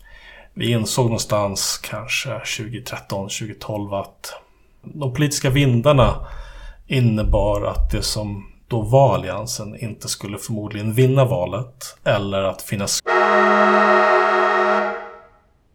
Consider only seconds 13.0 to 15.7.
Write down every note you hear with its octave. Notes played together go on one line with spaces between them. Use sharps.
G#3 F#4 G#4 A#4 D#5 E5